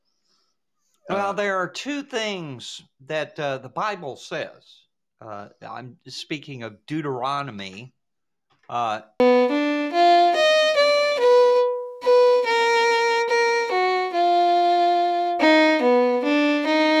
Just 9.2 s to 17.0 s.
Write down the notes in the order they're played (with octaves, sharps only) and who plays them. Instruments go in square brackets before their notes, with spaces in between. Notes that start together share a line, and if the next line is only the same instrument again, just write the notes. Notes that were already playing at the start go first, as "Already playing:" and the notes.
Already playing: [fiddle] B3
D4
F4
D#5
D5
B4
B4
A#4
A#4
F#4
F4
D#4
B3
D4
D#4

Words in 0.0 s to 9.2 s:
Well, uh, there are two things that uh, the Bible says. Uh, I'm speaking of Deuteronomy, uh,